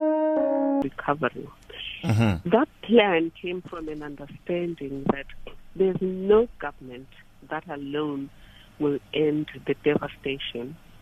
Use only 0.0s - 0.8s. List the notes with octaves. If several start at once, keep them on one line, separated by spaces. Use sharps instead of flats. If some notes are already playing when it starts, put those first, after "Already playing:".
Already playing: D#4
C#4